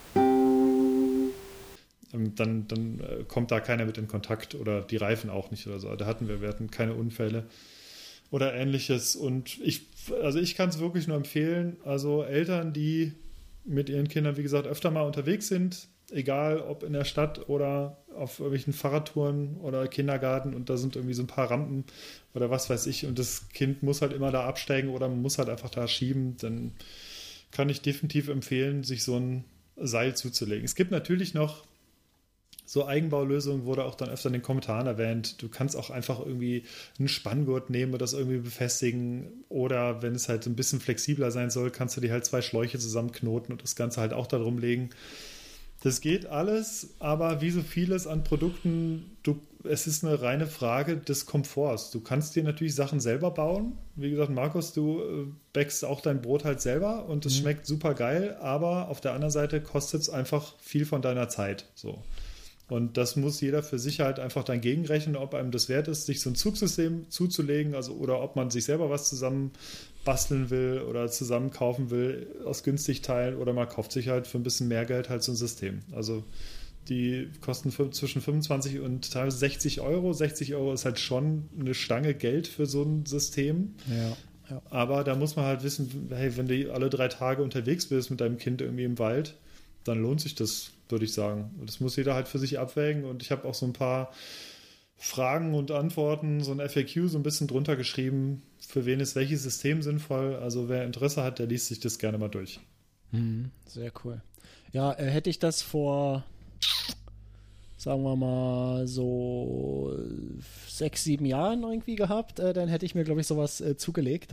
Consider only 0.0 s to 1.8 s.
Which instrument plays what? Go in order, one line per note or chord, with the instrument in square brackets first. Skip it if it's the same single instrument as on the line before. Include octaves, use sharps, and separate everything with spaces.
[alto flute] C4 [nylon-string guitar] G4